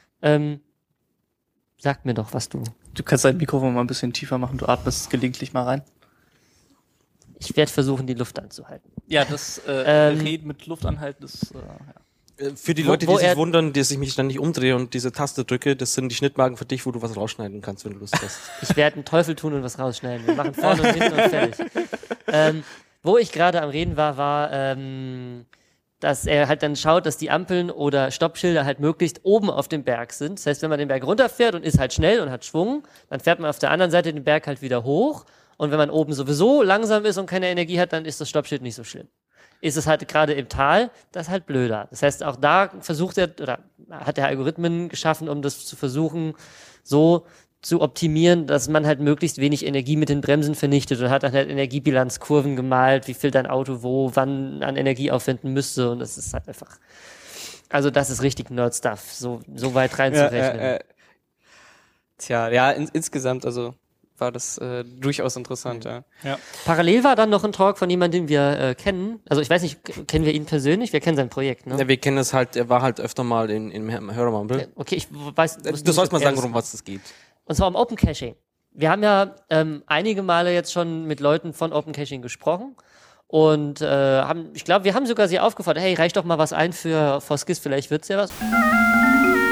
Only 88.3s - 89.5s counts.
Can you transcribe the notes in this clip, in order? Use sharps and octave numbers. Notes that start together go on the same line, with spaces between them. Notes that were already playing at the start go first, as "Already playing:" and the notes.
A3
A#3 F5
D#5
A3 F5
A#3
C4
C#4
F#4
A#4